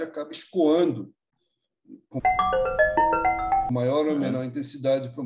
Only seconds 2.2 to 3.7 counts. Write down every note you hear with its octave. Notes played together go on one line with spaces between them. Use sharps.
F#5
D6
C5
B4
D#5
E4
B4
F#5
E6
G5